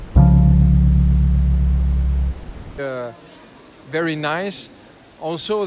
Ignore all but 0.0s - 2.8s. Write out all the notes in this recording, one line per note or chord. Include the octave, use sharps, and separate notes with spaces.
C2 C#3 F3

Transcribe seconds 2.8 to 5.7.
uh, very nice. Also,